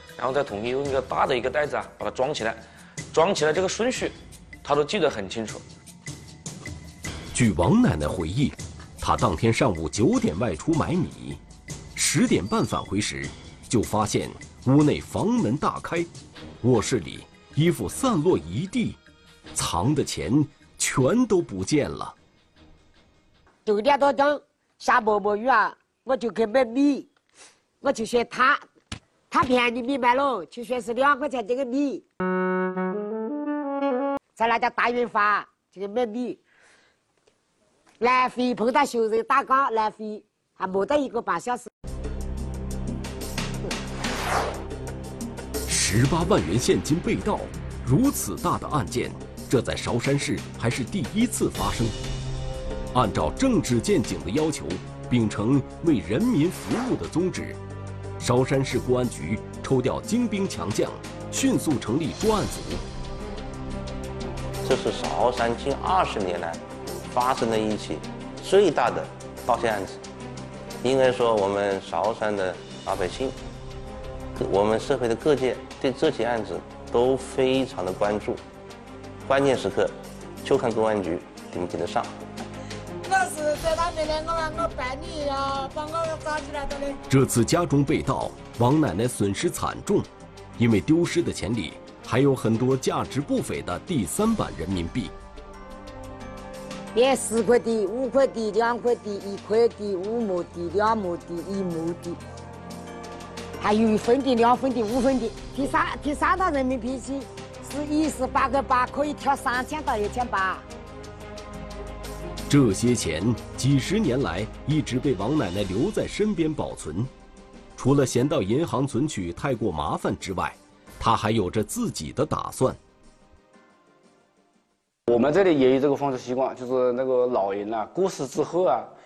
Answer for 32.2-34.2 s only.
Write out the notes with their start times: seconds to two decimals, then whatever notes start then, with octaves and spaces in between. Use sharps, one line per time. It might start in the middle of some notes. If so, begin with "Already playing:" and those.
Already playing: F#3
32.76 F#3
32.93 G#3
33.11 A3
33.28 D4
33.46 D4
33.63 C#4
33.81 C#4
33.91 B3
33.99 C#4